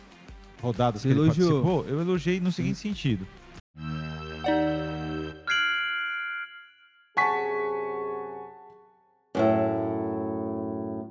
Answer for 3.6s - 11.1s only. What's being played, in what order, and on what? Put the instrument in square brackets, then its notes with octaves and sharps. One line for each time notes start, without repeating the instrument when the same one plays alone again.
[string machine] D#2 E6 G6
[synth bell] D#4 D5 F#5
[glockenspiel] F6 F#6 G#6 C7 D7 F#7
[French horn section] F#2 C3 G#4 [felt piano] F#5 A5 [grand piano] G#5 C#6 B6
[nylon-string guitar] F#2 A2 E5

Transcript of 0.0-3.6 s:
rodadas Você que ele elogiou. participou, eu elogiei no seguinte sentido.